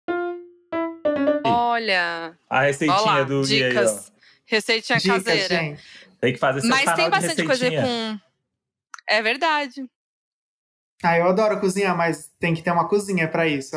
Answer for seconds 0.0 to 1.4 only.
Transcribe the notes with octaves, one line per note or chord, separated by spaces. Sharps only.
F4
E4
D4
C#4
D4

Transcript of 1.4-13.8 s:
Olha! A receitinha Olá, do dicas. Aí, receitinha Dicas, caseira. Gente. Tem que fazer seu Mas tem bastante coisa com. É verdade. Ah, eu adoro cozinhar, mas tem que ter uma cozinha para isso.